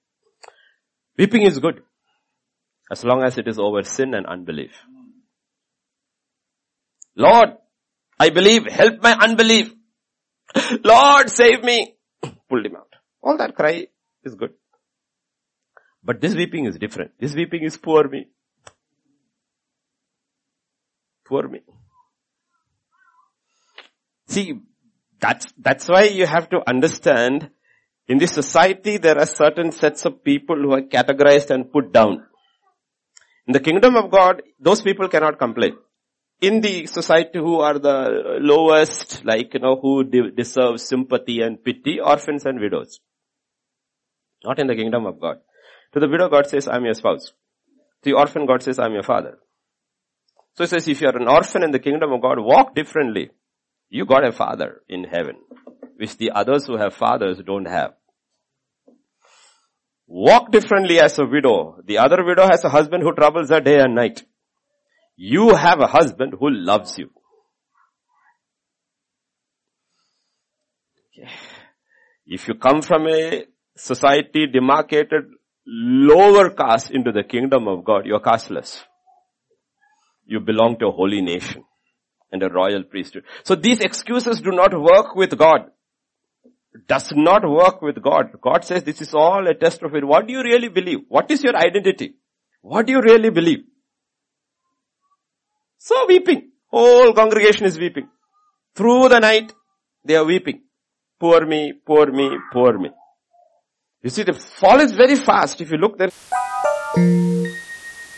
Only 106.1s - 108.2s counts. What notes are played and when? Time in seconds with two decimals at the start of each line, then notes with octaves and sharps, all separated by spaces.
106.32 F#5 G5 B5 D#6
106.64 D5 D#5 A5 D6 F6
106.94 F3 A#4
107.45 A#6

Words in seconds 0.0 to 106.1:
Weeping is good. As long as it is over sin and unbelief. Lord, I believe, help my unbelief. Lord, save me. Pulled him out. All that cry is good. But this weeping is different. This weeping is poor me. Poor me. See, that's, that's why you have to understand in this society there are certain sets of people who are categorized and put down. In the kingdom of God, those people cannot complain. In the society who are the lowest, like, you know, who de- deserve sympathy and pity, orphans and widows. Not in the kingdom of God. To the widow, God says, I'm your spouse. To the orphan, God says, I'm your father. So he says, if you are an orphan in the kingdom of God, walk differently. You got a father in heaven, which the others who have fathers don't have. Walk differently as a widow. The other widow has a husband who troubles her day and night. You have a husband who loves you. If you come from a society demarcated lower caste into the kingdom of God, you're casteless. You belong to a holy nation and a royal priesthood. So these excuses do not work with God does not work with God. God says this is all a test of it. What do you really believe? What is your identity? What do you really believe? So weeping. Whole congregation is weeping. Through the night, they are weeping. Poor me, poor me, poor me. You see, the fall is very fast. If you look, there